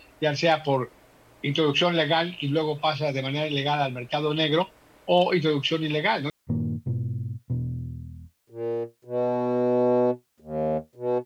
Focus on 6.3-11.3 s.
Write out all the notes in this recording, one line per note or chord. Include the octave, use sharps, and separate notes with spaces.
G2 A#2 D#3 A#3
G#2 B2
E1 B2
A#2
B2
D#2
B2